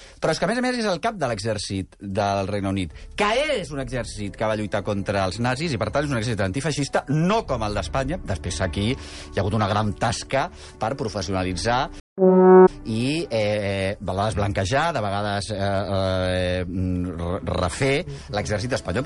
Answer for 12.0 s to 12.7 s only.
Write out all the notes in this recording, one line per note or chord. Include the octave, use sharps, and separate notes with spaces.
F#3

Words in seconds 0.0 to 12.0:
Però és que, a més a més, és el cap de l'exèrcit del Regne Unit, que és un exèrcit que va lluitar contra els nazis i, per tant, és un exèrcit antifeixista, no com el d'Espanya. Després aquí hi ha hagut una gran tasca per professionalitzar